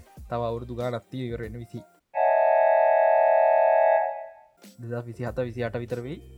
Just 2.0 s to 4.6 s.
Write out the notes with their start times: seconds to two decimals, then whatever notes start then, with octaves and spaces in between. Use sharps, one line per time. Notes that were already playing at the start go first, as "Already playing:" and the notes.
2.15 C#5 D#5 E5 F#5 G#5 A5